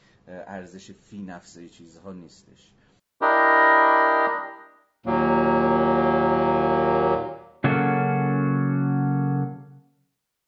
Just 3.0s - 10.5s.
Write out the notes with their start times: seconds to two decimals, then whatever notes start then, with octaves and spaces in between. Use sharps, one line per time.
3.21 D4 E4 G4 A#4 D#5
5.06 D#2 A#2 F#3 A#3
7.64 C#3 F#3 A#3 C#4 F#4 A4